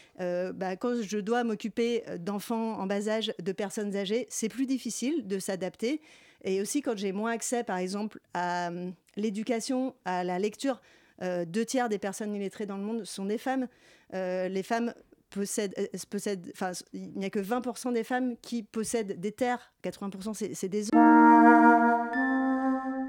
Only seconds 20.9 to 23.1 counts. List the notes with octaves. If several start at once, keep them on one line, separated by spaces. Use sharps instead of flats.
A#3 D#4
C4 A6